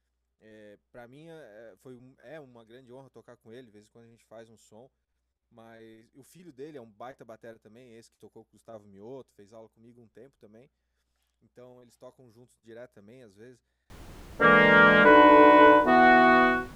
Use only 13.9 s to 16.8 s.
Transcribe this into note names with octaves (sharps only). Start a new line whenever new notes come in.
B2 D3 E3 G#3 A#3
D3 A3 D4 D#4 F#4 B4
E3 B3 F#4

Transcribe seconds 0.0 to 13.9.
É, para mim é, foi um- é uma grande honra tocar com ele, de vez em quando a gente faz um som. Mas o filho dele é um baita batera também, esse que tocou com o Gustavo Mioto, fez aula comigo um tempo também. Então eles tocam juntos direto também, às vezes